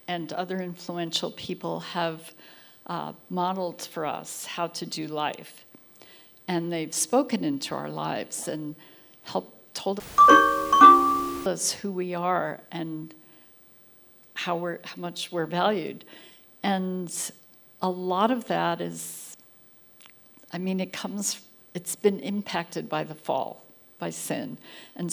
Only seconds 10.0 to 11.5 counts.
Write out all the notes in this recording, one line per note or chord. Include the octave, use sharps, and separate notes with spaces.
D6
D#4 G4 A#4 C#5 C#6
C#6
C#4 F4 G#4 D6